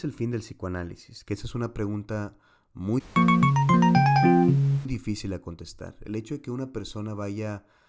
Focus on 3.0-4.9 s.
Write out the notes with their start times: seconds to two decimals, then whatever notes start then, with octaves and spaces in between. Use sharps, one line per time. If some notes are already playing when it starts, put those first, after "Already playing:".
3.16 F3 A#3 C#6
3.28 C#6
3.42 C#3 C#6
3.56 A#5
3.69 F3 A#3 C6
3.82 A#5
3.95 C#3 G5
4.06 G#5
4.16 G5
4.23 F3 C4 F4
4.48 C#3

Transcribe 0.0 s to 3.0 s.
el fin del psicoanálisis? Que esa es una pregunta muy